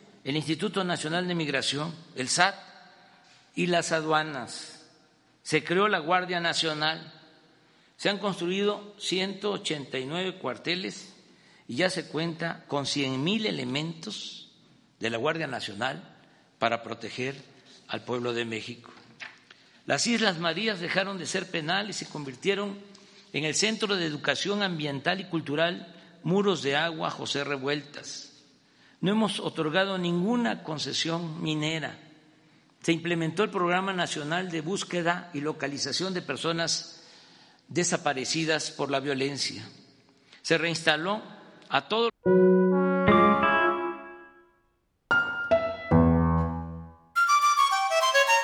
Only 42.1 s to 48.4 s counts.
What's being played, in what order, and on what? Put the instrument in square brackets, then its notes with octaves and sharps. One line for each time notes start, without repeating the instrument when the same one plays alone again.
[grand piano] F#3 [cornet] B4
[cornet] C#4
[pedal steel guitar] G#3 D6 [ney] F4
[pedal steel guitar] E4
[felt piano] F6
E5
E2
[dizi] F6
D6
D6
C#6
G5
E5
C6
C#5
A#5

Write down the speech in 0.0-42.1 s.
el Instituto Nacional de Migración, el SAT y las aduanas se creó la Guardia Nacional, se han construido 189 cuarteles y ya se cuenta con 100.000 elementos de la Guardia Nacional para proteger al pueblo de México. Las Islas Marías dejaron de ser penal y se convirtieron en el Centro de Educación Ambiental y Cultural Muros de Agua José Revueltas. No hemos otorgado ninguna concesión minera se implementó el Programa Nacional de Búsqueda y Localización de Personas Desaparecidas por la Violencia. Se reinstaló a todos